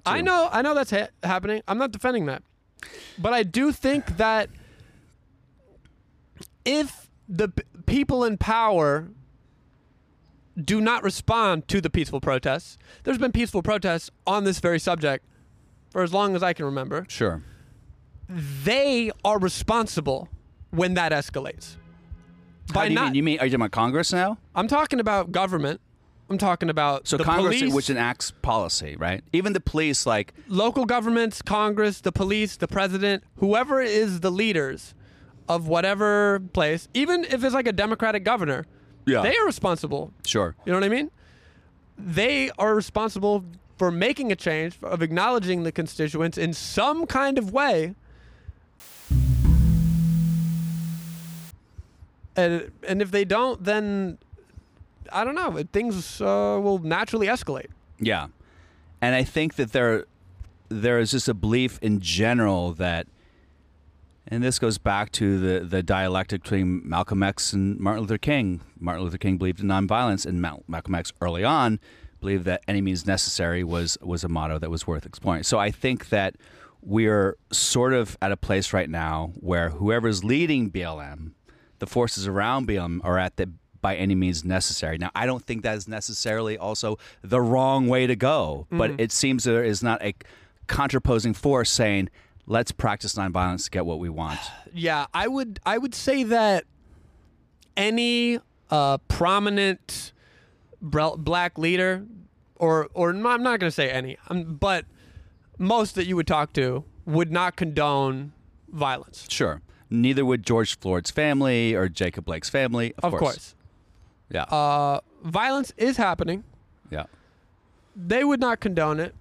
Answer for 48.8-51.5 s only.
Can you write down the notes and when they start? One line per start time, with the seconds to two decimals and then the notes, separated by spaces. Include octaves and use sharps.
49.11 C2 B2
49.44 E3 G#3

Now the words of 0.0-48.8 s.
Too. I know, I know that's ha- happening. I'm not defending that, but I do think that if the people in power do not respond to the peaceful protests, there's been peaceful protests on this very subject for as long as I can remember. Sure. They are responsible when that escalates. How do you mean? You mean are you talking about Congress now? I'm talking about government. I'm talking about So the Congress, police, which enacts policy, right? Even the police, like local governments, Congress, the police, the president, whoever is the leaders of whatever place, even if it's like a Democratic governor, Yeah. they are responsible. sure, You know what I mean? They are responsible for making a change, of acknowledging the constituents in some kind of way.